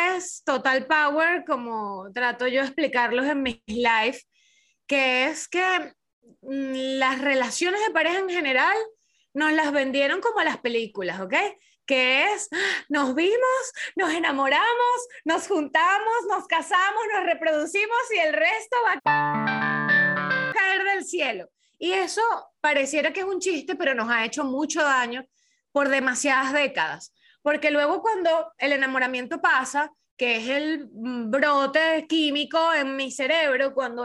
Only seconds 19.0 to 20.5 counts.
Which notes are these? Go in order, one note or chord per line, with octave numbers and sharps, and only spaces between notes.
D3 A5
A3
G5
D3
F#3 D5
D3
C5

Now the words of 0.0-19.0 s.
es total power, como trato yo de explicarlos en mis live, que es que las relaciones de pareja en general nos las vendieron como las películas, ¿ok? Que es, nos vimos, nos enamoramos, nos juntamos, nos casamos, nos reproducimos y el resto va a